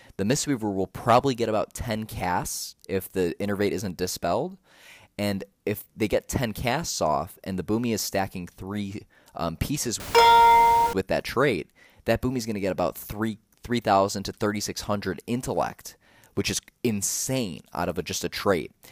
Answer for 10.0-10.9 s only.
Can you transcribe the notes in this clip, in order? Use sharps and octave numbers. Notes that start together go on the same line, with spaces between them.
A#4 F5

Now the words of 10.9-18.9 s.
with that trait, that Boomy's going to get about three 3,000 to 3,600 intellect, which is insane out of a, just a trait.